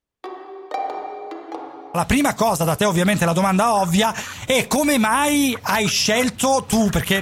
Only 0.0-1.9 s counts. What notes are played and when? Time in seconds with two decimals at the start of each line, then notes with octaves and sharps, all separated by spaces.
0.24 F#4 G4
0.71 D#5 G5
0.90 G#3
1.31 E4
1.52 C#3 G#5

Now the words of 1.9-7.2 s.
La prima cosa, da te ovviamente la domanda ovvia, è come mai hai scelto tu? Perché